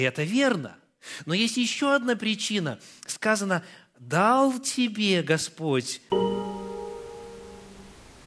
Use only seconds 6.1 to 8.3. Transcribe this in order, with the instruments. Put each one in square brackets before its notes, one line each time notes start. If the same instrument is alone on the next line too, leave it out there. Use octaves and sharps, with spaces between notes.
[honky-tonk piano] G3 G#4 A#4 A#5 F#7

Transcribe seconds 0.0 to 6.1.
это верно. Но есть еще одна причина. Сказано, дал тебе Господь